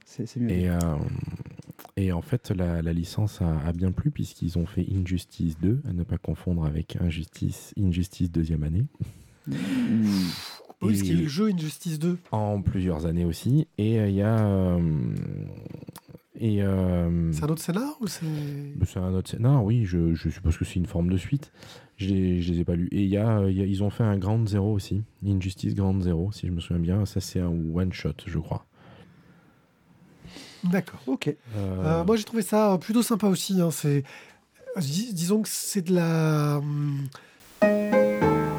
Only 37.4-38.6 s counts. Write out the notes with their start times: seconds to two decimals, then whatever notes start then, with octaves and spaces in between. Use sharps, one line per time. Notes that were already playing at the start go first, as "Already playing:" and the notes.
37.62 G#3 D#5
37.92 G#3 C5
38.22 D#2 A4